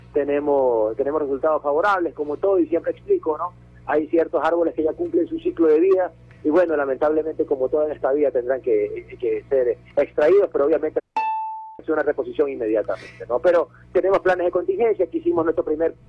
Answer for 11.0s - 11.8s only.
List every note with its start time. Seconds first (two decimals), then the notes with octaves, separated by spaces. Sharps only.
11.16 A5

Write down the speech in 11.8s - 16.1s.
hacer una reposición inmediatamente, ¿no? Pero tenemos planes de contingencia, que hicimos nuestro primer,